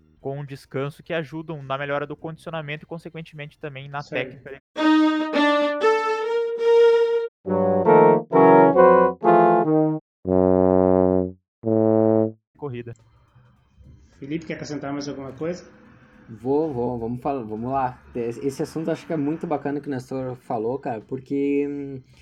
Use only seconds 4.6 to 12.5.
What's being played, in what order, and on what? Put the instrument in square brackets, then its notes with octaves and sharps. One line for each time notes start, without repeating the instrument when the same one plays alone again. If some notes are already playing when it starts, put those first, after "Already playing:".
[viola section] D#4
D4
A4
A#4
A#4
[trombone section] G2 F#3
D#3 F3 A3 A#3 A4 A#4
C#3 E3 F#3 C#4 E4 A#4
F2 F#3 F#4 B4 C5
E3 F3 A3 F4 G#4
D#3
[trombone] F#2
A2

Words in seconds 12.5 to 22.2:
corrida. Felipe, quer acrescentar mais alguma coisa? Vou, vou, vamos falar, vamos lá. Esse assunto acho que é muito bacana que o Nestor falou, cara, porque hum,